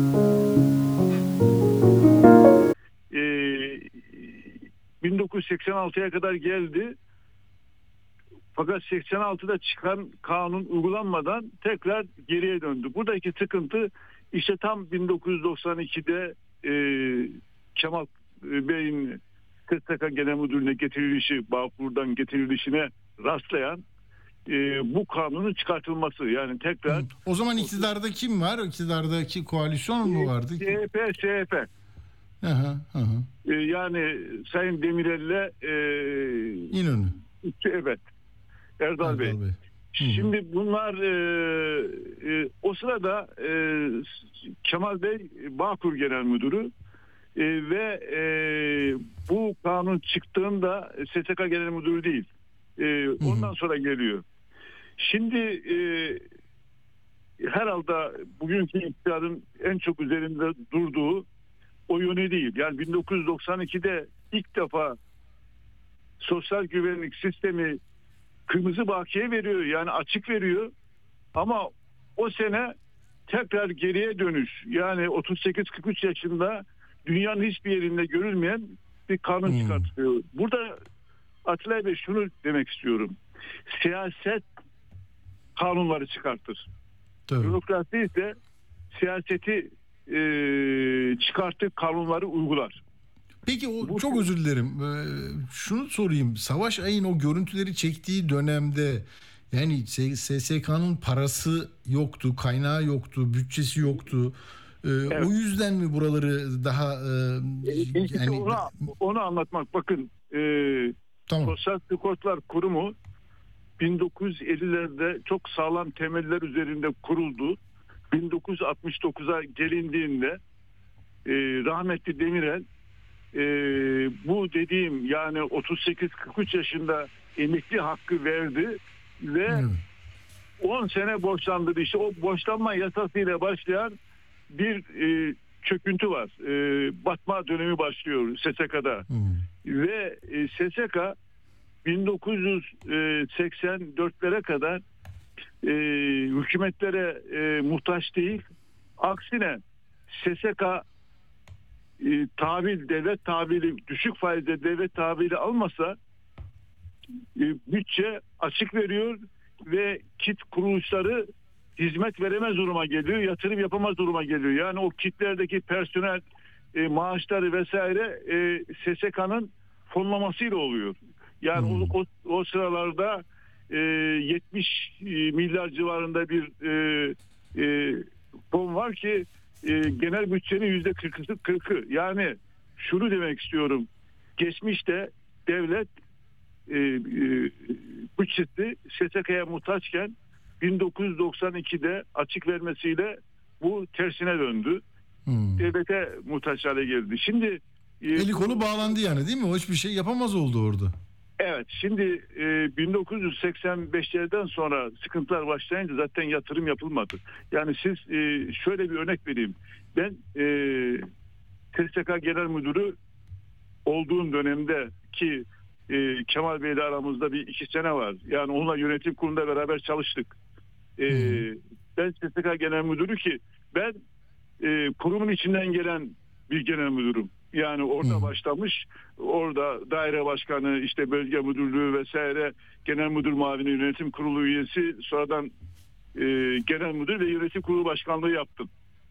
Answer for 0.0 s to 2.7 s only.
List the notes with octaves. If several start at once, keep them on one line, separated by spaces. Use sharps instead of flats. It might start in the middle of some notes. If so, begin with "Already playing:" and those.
Already playing: C#3
G#3
C#3
F#3 F#4
A#2 A#4
G#4
A#2 F#4
D#4
A#3 F4
C#5